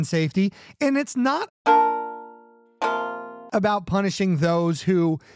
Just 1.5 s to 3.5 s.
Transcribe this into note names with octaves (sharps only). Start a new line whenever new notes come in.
A#3 D4 F4 A#4
C3 F3 A#3 F4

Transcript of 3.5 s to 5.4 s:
about punishing those who